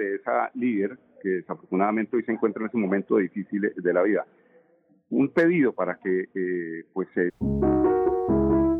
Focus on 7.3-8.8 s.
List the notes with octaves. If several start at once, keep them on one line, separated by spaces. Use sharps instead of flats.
C#2 C#3 G#3
D#4 F#4
F#4 A#4
F#4 A#4
C#2 C#3 G#3 E4 G#4
E4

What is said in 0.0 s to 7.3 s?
de esa líder que desafortunadamente hoy se encuentra en ese momento difícil de la vida. Un pedido para que pues